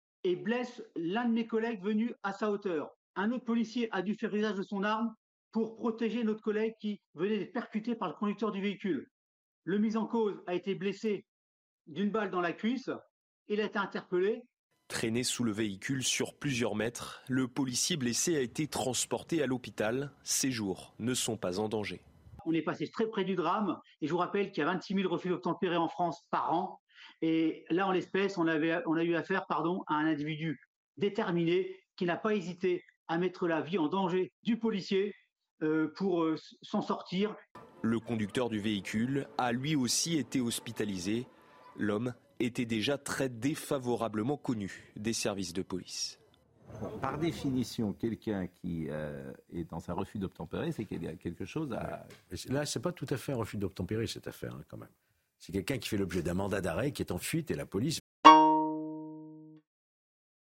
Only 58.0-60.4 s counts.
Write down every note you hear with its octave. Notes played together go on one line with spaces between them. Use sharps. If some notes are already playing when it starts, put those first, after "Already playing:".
D#3 A#5 C#6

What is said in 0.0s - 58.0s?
et blesse l'un de mes collègues venu à sa hauteur. Un autre policier a dû faire usage de son arme pour protéger notre collègue qui venait d'être percuté par le conducteur du véhicule. Le mis en cause a été blessé d'une balle dans la cuisse. Il a été interpellé. Traîné sous le véhicule sur plusieurs mètres, le policier blessé a été transporté à l'hôpital. Ses jours ne sont pas en danger. On est passé très près du drame et je vous rappelle qu'il y a 26 000 refus d'obtempérer en France par an. Et là, en l'espèce, on, avait, on a eu affaire pardon, à un individu déterminé qui n'a pas hésité à mettre la vie en danger du policier euh, pour euh, s'en sortir. Le conducteur du véhicule a lui aussi été hospitalisé. L'homme était déjà très défavorablement connu des services de police. Par définition, quelqu'un qui euh, est dans un refus d'obtempérer, c'est qu'il y a quelque chose à. Là, c'est pas tout à fait un refus d'obtempérer cette affaire, hein, quand même. C'est quelqu'un qui fait l'objet d'un mandat d'arrêt, qui est en fuite, et la police